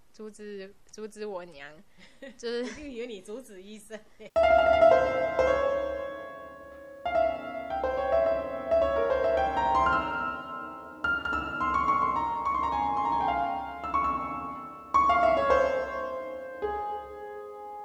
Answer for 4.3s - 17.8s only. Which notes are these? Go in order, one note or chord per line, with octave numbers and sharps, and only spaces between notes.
E5
F5
E5
F5
E5
F5
E5
C5
C5
C#5
F5
E5
G5
C5
C#5
E5
E5
E5
C#5
A#4
C5
E5
G5
A#5
C6
F6
E6
F6
F6
E6
C6
C#6
C#6
C6
A#5
C#6
C6
A#5
G#5
C6
A#5
G#5
G5
F5
E6
C#6
E6
C#6
F5
E5
C#5
C5
G#4